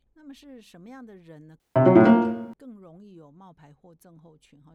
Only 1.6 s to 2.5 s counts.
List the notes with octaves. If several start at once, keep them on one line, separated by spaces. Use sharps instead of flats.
C3
F#3
A2
A#3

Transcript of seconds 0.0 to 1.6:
那么是什么样的人呢？